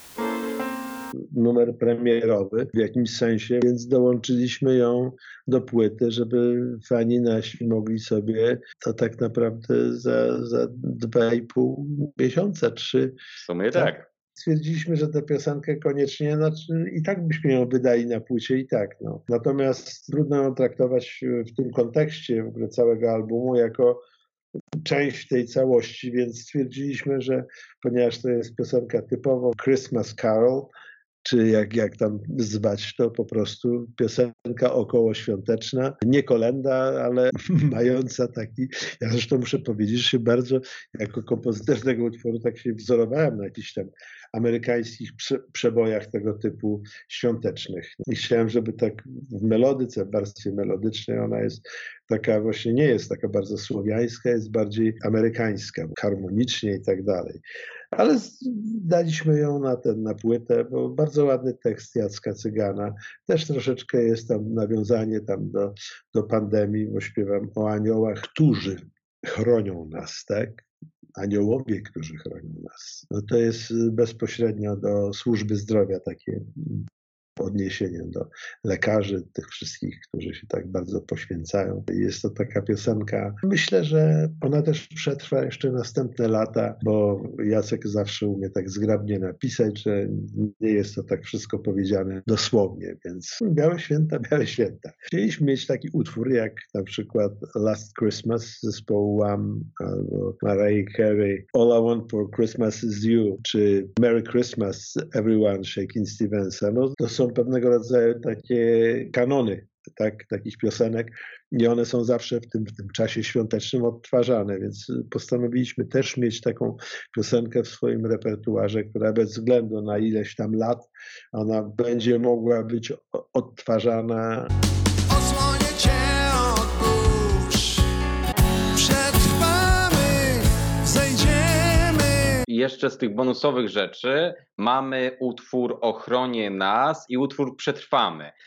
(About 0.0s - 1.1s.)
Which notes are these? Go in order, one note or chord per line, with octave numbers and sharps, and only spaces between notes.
A#3 C#4 E4 A4 C5
C4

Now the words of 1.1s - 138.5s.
numer premierowy w jakimś sensie, więc dołączyliśmy ją do płyty, żeby fani nasi mogli sobie to tak naprawdę za, za 2,5 miesiąca, 3. W sumie tak. tak. Stwierdziliśmy, że tę piosenkę koniecznie, znaczy i tak byśmy ją wydali na płycie i tak. No. Natomiast trudno ją traktować w tym kontekście w ogóle całego albumu jako część tej całości, więc stwierdziliśmy, że ponieważ to jest piosenka typowo Christmas Carol, czy jak, jak tam zwać to po prostu piosenka okołoświąteczna, nie kolenda, ale mająca taki, ja zresztą muszę powiedzieć, że się bardzo jako kompozytor tego utworu tak się wzorowałem na jakichś tam amerykańskich prze, przebojach tego typu świątecznych. I chciałem, żeby tak w melodyce, w warstwie melodycznej ona jest taka właśnie, nie jest taka bardzo słowiańska, jest bardziej amerykańska, harmonicznie i tak dalej ale daliśmy ją na, ten, na płytę, bo bardzo ładny tekst Jacka Cygana. Też troszeczkę jest tam nawiązanie tam do, do pandemii, bo śpiewam o aniołach, którzy chronią nas, tak? Aniołowie, którzy chronią nas. No to jest bezpośrednio do służby zdrowia takie odniesieniem do lekarzy, tych wszystkich, którzy się tak bardzo poświęcają. Jest to taka piosenka, myślę, że ona też przetrwa jeszcze następne lata, bo Jacek zawsze umie tak zgrabnie napisać, że nie jest to tak wszystko powiedziane dosłownie, więc białe święta, białe święta. Chcieliśmy mieć taki utwór jak na przykład Last Christmas zespołu Wham albo Mariah Carey All I Want for Christmas is You czy Merry Christmas Everyone Shaking Stevensa. No, to są pewnego rodzaju takie kanony tak, takich piosenek i one są zawsze w tym, w tym czasie świątecznym odtwarzane, więc postanowiliśmy też mieć taką piosenkę w swoim repertuarze, która bez względu na ileś tam lat, ona będzie mogła być odtwarzana. Jeszcze z tych bonusowych rzeczy mamy utwór Ochronie Nas i utwór Przetrwamy.